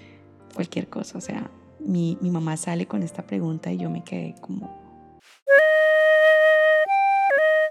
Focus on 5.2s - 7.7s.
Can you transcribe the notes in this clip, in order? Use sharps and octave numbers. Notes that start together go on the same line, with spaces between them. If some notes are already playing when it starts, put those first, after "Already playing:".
C#5
D#5
G5
C#5
D#5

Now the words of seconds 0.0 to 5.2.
cualquier cosa, o sea, mi, mi mamá sale con esta pregunta y yo me quedé como,